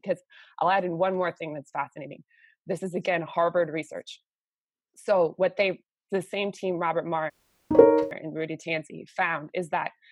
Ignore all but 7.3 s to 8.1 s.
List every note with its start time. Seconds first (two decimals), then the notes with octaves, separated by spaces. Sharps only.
7.71 D#4
7.75 C#5
7.79 A#4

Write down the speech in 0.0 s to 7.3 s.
Because I'll add in one more thing that's fascinating. This is again Harvard research. So what they the same team, Robert Moir